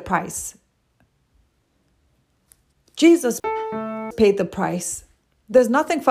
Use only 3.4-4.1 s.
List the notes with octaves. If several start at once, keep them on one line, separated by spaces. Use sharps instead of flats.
A4
A3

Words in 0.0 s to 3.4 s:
price. Jesus